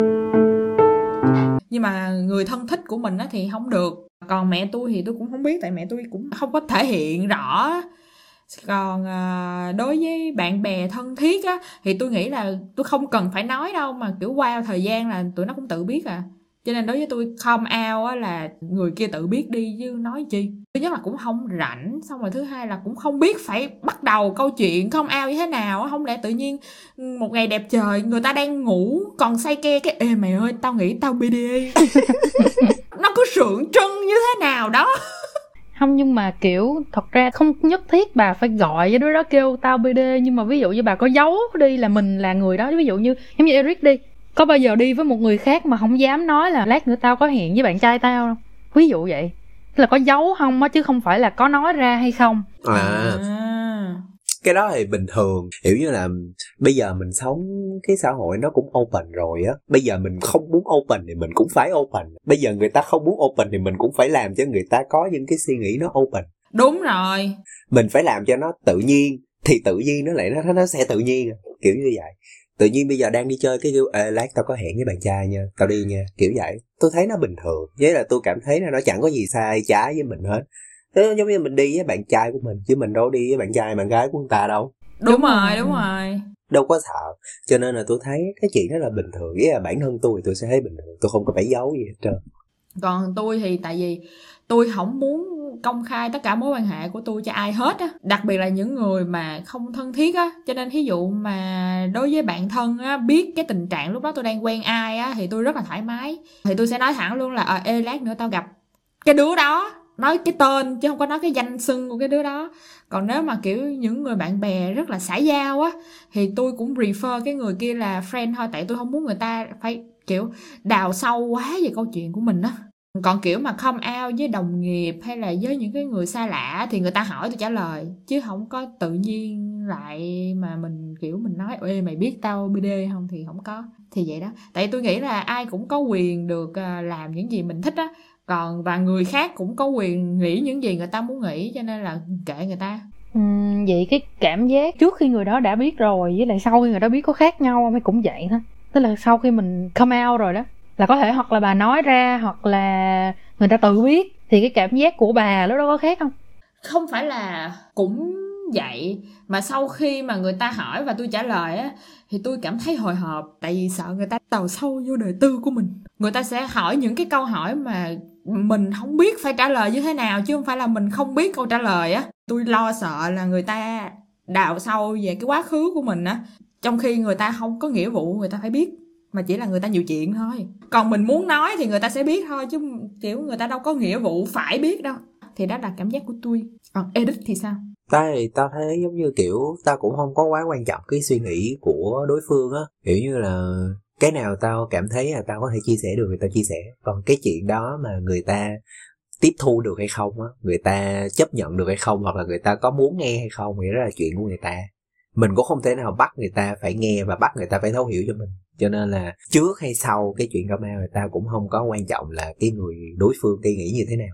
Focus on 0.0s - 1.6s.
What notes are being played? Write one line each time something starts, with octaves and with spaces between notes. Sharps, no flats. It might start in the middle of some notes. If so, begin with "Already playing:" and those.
Already playing: A3
A3
A4
C3